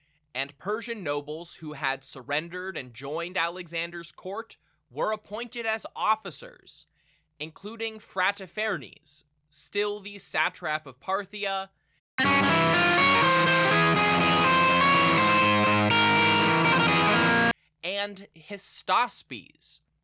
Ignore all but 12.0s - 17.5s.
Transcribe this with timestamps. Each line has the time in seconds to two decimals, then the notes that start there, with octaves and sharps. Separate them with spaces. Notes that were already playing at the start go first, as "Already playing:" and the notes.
12.20 C4
12.24 G2 C#4
12.43 C#4
12.49 E3 E4
12.73 G2 F4
12.98 G2 C#5
13.15 A#4
13.22 E3 C5
13.47 E3 C5
13.65 G4
13.71 E3 G#4
13.96 F2 G#4
14.20 E3 G#4
14.44 F2 C5
14.69 F2
14.81 C#5
14.94 E3
15.18 G#2 C5
15.42 G#2
15.66 G#2
15.90 G#2 A#4
16.16 E3
16.39 E3
16.65 F2 A#4
16.72 C5
16.80 A#4
16.88 E3 G#4
17.07 G#3
17.13 F2 A#3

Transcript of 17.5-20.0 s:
and Hystaspes,